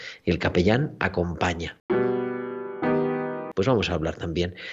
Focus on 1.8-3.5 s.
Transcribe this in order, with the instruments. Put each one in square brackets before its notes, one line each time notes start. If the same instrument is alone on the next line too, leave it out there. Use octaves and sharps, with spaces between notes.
[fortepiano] B2 G3 B3
D#3 B3 D#4 G4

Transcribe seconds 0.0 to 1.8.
El Capellán Acompaña.